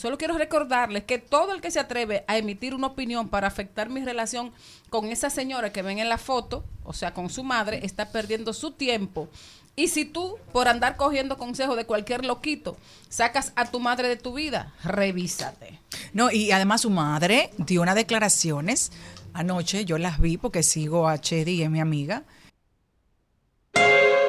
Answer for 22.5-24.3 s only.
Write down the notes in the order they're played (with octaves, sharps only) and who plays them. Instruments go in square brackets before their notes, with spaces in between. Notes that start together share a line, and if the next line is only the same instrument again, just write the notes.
[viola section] G#4 C5 C#5 [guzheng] F5